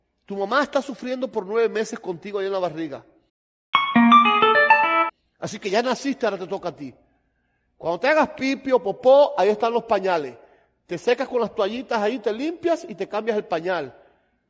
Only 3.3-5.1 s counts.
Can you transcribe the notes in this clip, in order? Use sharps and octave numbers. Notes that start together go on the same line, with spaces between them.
C#6
A#3
D6
G#4
A4
D5
A5
E4